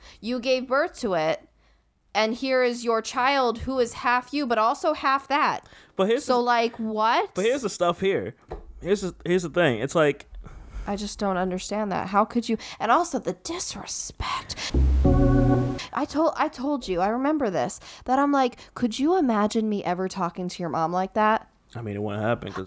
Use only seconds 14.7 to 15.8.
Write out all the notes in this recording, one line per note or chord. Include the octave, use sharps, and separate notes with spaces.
C2
E1 B2 C#4 F#4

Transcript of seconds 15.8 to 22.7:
I told I told you. I remember this. That I'm like, could you imagine me ever talking to your mom like that? I mean, it wouldn't happen.